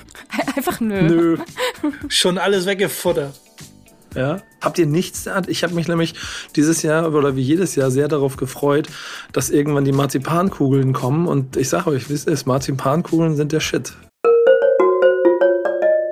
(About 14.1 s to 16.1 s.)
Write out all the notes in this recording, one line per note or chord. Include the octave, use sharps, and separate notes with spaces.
A#4
C5
C#5
F#4
C5
F4
C#5
D5
D#5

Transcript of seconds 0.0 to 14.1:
Einfach nö. Nö. Schon alles weggefuttert. Ja. Habt ihr nichts? Ich habe mich nämlich dieses Jahr oder wie jedes Jahr sehr darauf gefreut, dass irgendwann die Marzipankugeln kommen. Und ich sage euch, wisst ihr, Marzipankugeln sind der Shit.